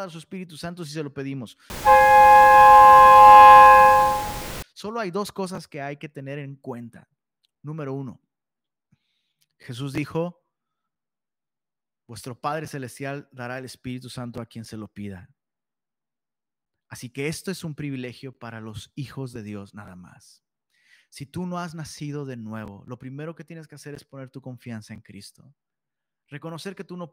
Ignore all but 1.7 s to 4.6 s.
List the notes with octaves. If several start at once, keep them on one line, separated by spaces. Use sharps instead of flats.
C5 G#5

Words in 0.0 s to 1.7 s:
dar su Espíritu Santo si se lo pedimos.